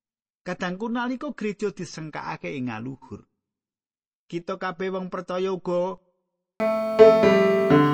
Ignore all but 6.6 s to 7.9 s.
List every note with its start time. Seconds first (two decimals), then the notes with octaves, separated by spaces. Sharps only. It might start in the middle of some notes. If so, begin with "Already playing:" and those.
Already playing: A3
6.99 A3
7.23 G3
7.70 D3